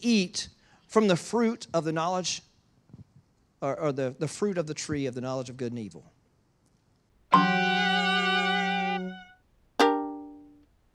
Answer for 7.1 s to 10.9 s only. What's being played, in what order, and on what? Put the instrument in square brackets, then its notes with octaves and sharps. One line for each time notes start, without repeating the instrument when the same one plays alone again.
[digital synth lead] F#3 [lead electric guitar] G4 [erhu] F#5 [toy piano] C6
[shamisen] D4 G4 A#4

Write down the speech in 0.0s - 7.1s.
eat from the fruit of the knowledge, or, or the, the fruit of the tree of the knowledge of good and evil.